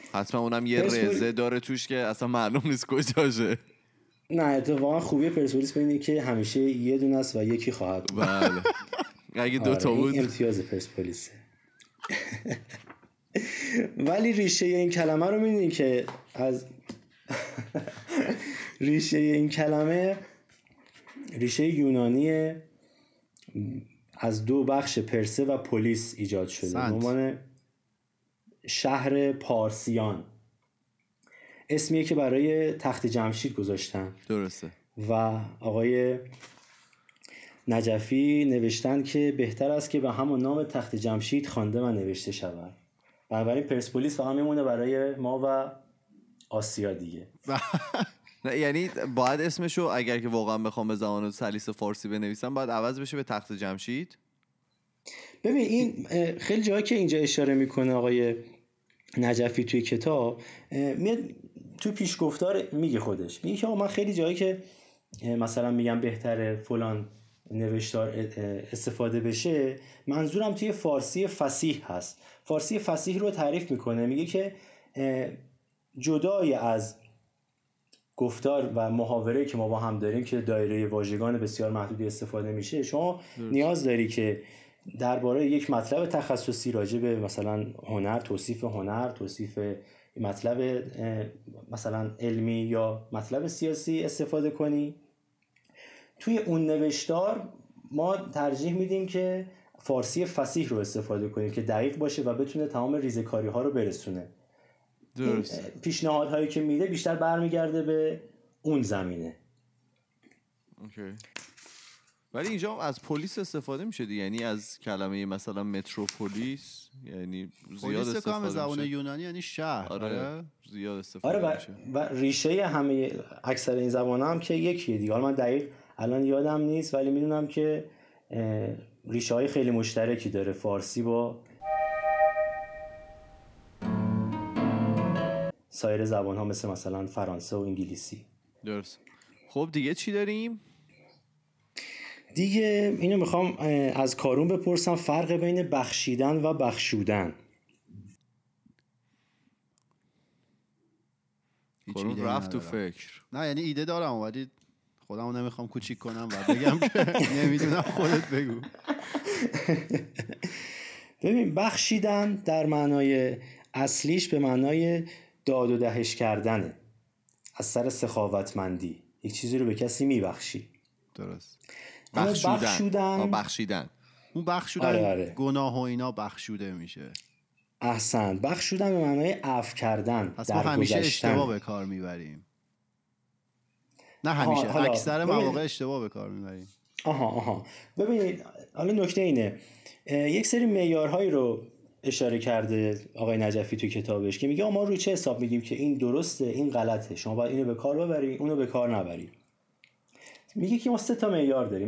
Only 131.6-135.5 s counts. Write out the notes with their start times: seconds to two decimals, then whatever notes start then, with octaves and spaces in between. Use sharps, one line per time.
131.61 D#5 G5
133.82 F#2 A2
134.32 D#4
134.56 A2 D3 A#3 C4 E5
134.97 E3 F#3
135.15 C#5 E5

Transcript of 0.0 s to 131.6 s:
حتما اونم یه پرسپولیس- رزه داره توش که اصلا معلوم نیست کجاشه. نه اتفاقا خوبی پرسپولیس به اینه که همیشه یه دونه است و یکی خواهد بله. اگه دوتا آره، این بود. امتیاز پرسپولیسه. ولی ریشه این کلمه رو می‌دونی که از ریشه این کلمه ریشه یونانی از دو بخش پرسه و پلیس ایجاد شده. عنوان شهر پارسیان. اسمیه که برای تخت جمشید گذاشتن. درسته. و آقای نجفی نوشتن که بهتر است که به همون نام تخت جمشید خوانده و نوشته شود. بنابراین پرسپولیس فقط میمونه برای ما و آسیا دیگه. یعنی باید اسمشو اگر که واقعا بخوام به زبان سلیس فارسی بنویسم باید عوض بشه به تخت جمشید. ببین این خیلی جایی که اینجا اشاره می‌کنه آقای نجفی توی کتاب میاد تو پیشگفتار میگه خودش. میگه که آقا من خیلی جایی که مثلا میگم بهتره فلان نوشتار استفاده بشه منظورم توی فارسی فسیح هست. فارسی فسیح رو تعریف می‌کنه. میگه که جدای از گفتار و محاوره که ما با هم داریم که دایره واژگان بسیار محدودی استفاده میشه. شما نیاز داری که درباره یک مطلب تخصصی راجع به مثلا هنر توصیف هنر توصیف مطلب مثلا علمی یا مطلب سیاسی استفاده کنی؟ توی اون نوشتار ما ترجیح میدیم که فارسی فسیح رو استفاده کنیم که دقیق باشه و بتونه تمام ریزکاری ها رو برسونه. درست. پیشنهادهایی که میده بیشتر برمیگرده به اون زمینه. اوکی. ولی اینجا از پلیس استفاده میشه دیگه یعنی از کلمه مثلا متروپولیس؟ یعنی زیاد استفاده زبان میشه. یونانی یعنی شهر آره. آره؟ زیاد استفاده آره و, میشه. و ریشه همه اکثر این زبان هم که یکیه دیگه. حالا من دقیق الان یادم نیست ولی می‌دونم که ریشه های خیلی مشترکی داره. فارسی با